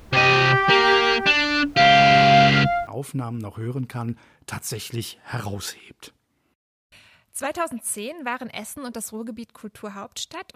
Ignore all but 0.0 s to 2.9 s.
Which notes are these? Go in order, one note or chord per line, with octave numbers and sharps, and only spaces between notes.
C3 G4 D#5
A#3
D4
C#2 G4 F5